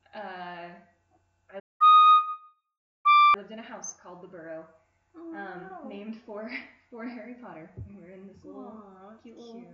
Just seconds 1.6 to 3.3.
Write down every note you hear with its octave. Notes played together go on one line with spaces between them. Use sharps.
D#6
D6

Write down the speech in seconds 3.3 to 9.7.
lived in a house called the Burrow, um, named for for Harry Potter. We were in this little Aw, cute little